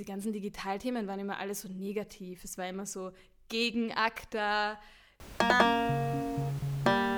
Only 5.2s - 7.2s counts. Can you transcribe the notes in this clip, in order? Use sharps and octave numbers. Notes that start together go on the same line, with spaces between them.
G3 A#3
B3
A#3 C#4
C#3
C#4
C#3
C#3
G3 A#3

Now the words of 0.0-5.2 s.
ganzen Digitalthemen waren immer alle so negativ. Es war immer so gegen ACTA,